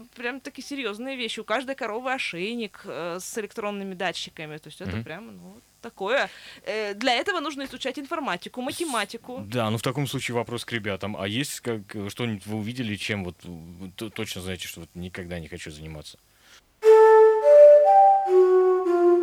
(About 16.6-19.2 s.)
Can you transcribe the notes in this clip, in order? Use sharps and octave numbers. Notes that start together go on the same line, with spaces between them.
A4
D5
G5
F#4
F4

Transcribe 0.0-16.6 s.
прям такие серьезные вещи. У каждой коровы ошейник э, с электронными датчиками. То есть это mm-hmm. прям, ну, такое. Э, для этого нужно изучать информатику, математику. Да, ну в таком случае вопрос к ребятам. А есть как что-нибудь вы увидели, чем вот точно знаете, что вот никогда не хочу заниматься?